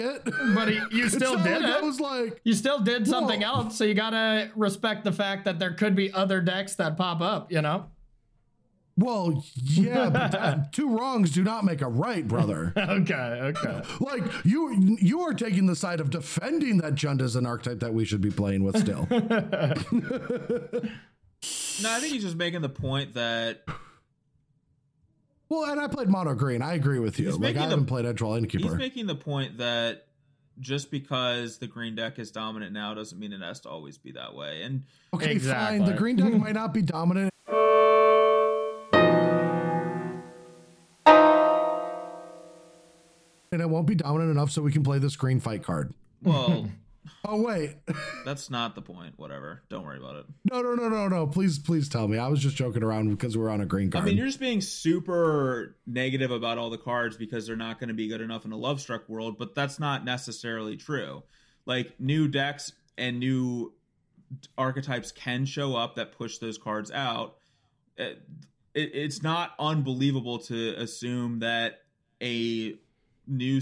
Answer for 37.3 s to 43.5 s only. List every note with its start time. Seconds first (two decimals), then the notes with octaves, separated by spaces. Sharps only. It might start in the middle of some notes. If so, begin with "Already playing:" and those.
37.49 A3 D5
38.93 B2 E3 F3 D#4 D#5
41.06 E3 F3 D#4 A#5